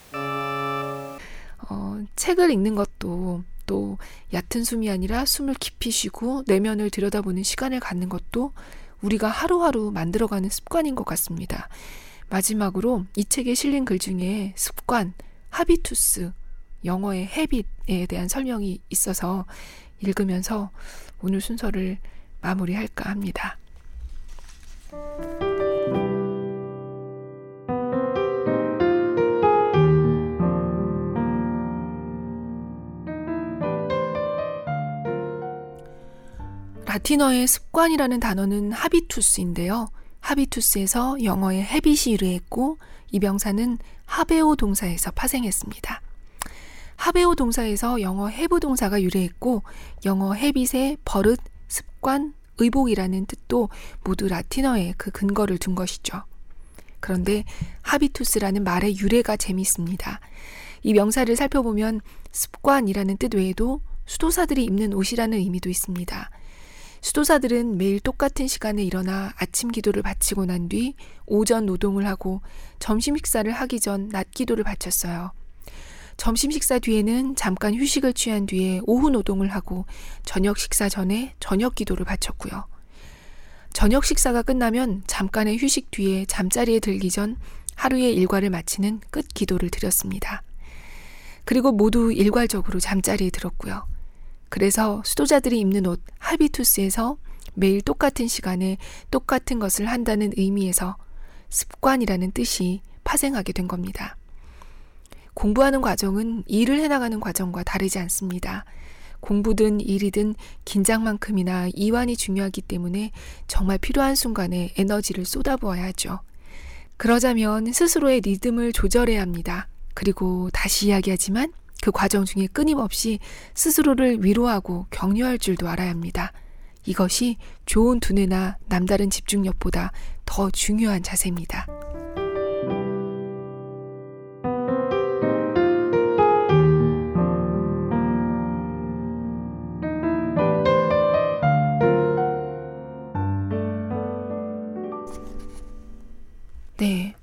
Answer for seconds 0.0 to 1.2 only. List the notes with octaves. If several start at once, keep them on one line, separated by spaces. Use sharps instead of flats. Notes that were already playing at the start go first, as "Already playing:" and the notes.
C#3 D5 E6